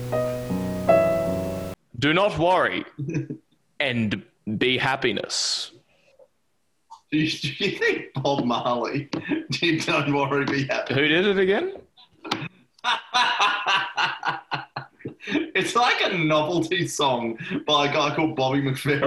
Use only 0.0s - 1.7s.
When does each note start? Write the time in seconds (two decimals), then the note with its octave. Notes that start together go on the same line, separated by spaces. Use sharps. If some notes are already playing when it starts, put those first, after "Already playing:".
Already playing: B2
0.12 B3 D#5
0.50 F#2
0.87 E3 C#5 E5
1.27 F#2